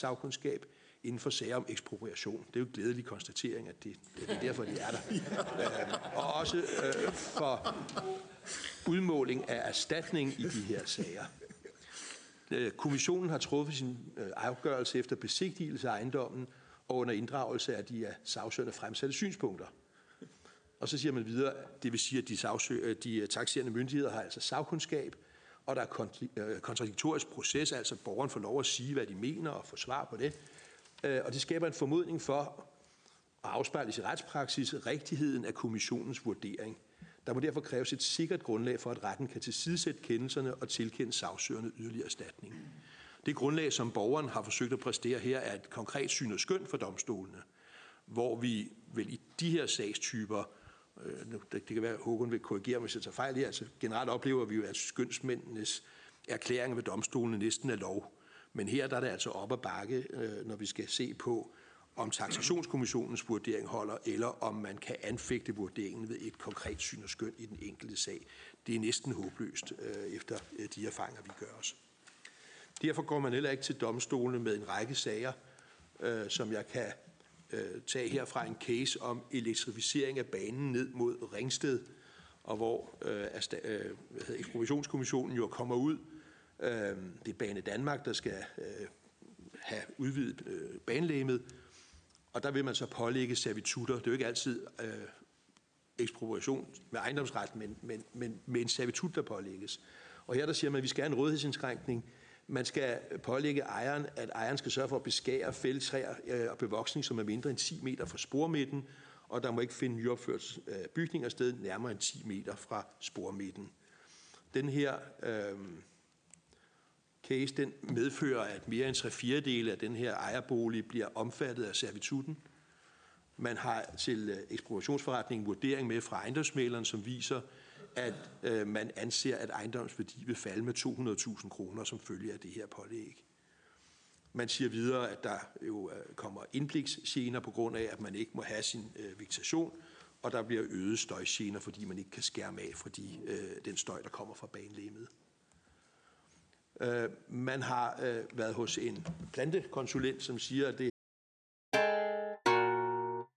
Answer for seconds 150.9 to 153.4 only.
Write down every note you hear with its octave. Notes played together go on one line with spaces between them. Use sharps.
G#3 A4 G5
A#2 F#4 A#4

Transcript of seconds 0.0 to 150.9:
sagkundskab inden for sager om ekspropriation. Det er jo en glædelig konstatering, at det, det er derfor, de er der. Øh, og også øh, for udmåling af erstatning i de her sager. Øh, kommissionen har truffet sin øh, afgørelse efter besigtigelse af ejendommen og under inddragelse af de af sagsøgende fremsatte synspunkter. Og så siger man videre, det vil sige, at de, sagsø- øh, de øh, taxerende myndigheder har altså sagkundskab, og der er øh, kontradiktorisk proces, altså borgeren får lov at sige, hvad de mener og få svar på det. Og det skaber en formodning for at afspejle i retspraksis rigtigheden af kommissionens vurdering. Der må derfor kræves et sikkert grundlag for, at retten kan tilsidesætte kendelserne og tilkende sagsøgerne yderligere erstatning. Det grundlag, som borgeren har forsøgt at præstere her, er et konkret syn og skøn for domstolene, hvor vi vel i de her sagstyper øh, det, kan være, at Håkon vil korrigere mig, hvis jeg tager fejl her. Altså, generelt oplever vi jo, at skønsmændenes erklæringer ved domstolene næsten er lov. Men her der er det altså op ad bakke, øh, når vi skal se på, om taxationskommissionens vurdering holder, eller om man kan anfægte vurderingen ved et konkret syn og skøn i den enkelte sag. Det er næsten håbløst øh, efter de erfaringer, vi gør os. Derfor går man heller ikke til domstolene med en række sager, øh, som jeg kan øh, tage herfra en case om elektrificering af banen ned mod Ringsted, og hvor øh, øh, ekspropriationskommissionen jo kommer ud. Øh, det er Bane Danmark, der skal øh, have udvidet øh, banelæmet, og der vil man så pålægge servitutter. Det er jo ikke altid øh, ekspropriation med ejendomsret, men, men, men med en servitut, der pålægges. Og her der siger man, at vi skal have en rådighedsindskrænkning, man skal pålægge ejeren, at ejeren skal sørge for at beskære fældtræer øh, og bevoksning, som er mindre end 10 meter fra spormidten, og der må ikke finde nyopført øh, bygninger sted nærmere end 10 meter fra spormidten. Den her øh, case den medfører, at mere end tre fjerdedele af den her ejerbolig bliver omfattet af servituten. Man har til øh, ekspropriationsforretningen vurdering med fra ejendomsmæleren, som viser, at øh, man anser, at ejendomsværdi vil falde med 200.000 kroner som følge af det her pålæg. Man siger videre, at der jo øh, kommer indbliksgener på grund af, at man ikke må have sin øh, vegetation, og der bliver øget støjgener, fordi man ikke kan skærme af fra de, øh, den støj, der kommer fra banelæmet. Øh, man har øh, været hos en plantekonsulent, som siger, at det